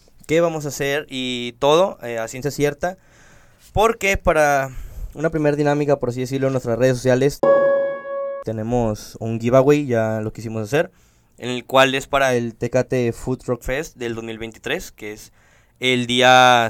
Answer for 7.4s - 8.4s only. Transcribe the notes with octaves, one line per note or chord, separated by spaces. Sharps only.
C#5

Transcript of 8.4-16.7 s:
tenemos un giveaway, ya lo quisimos hacer, en el cual es para el Tecate Food Rock Fest del 2023, que es el día